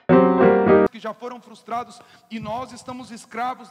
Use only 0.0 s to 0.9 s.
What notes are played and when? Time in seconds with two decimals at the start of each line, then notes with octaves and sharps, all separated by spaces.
0.09 F#3 C4 G4 C5
0.38 G3 A#3 F#4 C5
0.66 G3 A#3 D#4 G4